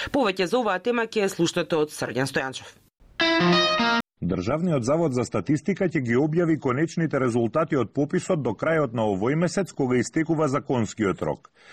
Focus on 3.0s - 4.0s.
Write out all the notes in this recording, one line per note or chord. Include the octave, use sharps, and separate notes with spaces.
E4
F3
D#5
A#3